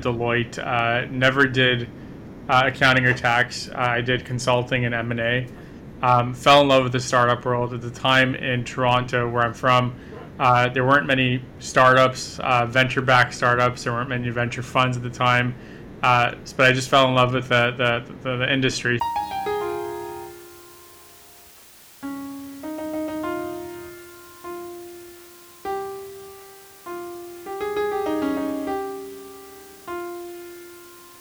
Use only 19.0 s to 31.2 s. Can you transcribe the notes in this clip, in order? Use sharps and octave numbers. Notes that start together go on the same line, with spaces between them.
A#5
G#5
G5
G#4
F4
C#4
D#4
D#4
D#4
D#4
F4
F4
G4
F4
G4
G#4
G#4
G4
D#4
C#4
D#4
G4
F4